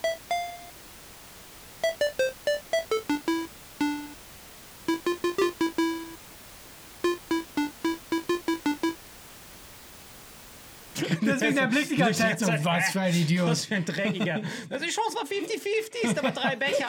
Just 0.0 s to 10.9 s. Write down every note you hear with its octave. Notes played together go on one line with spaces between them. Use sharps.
E5
F5
E5
D5
C5
D5
E5
A4
D4
E4
D4
E4
F4
F4
G4
F4
E4
E4
F4
E4
D4
E4
E4
F4
E4
D4
E4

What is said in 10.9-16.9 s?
Deswegen der Blick die ganze Zeit so, was für ein Was Idiot. für ein Dreckiger. Also die Chance war 50-50, ist aber drei Becher.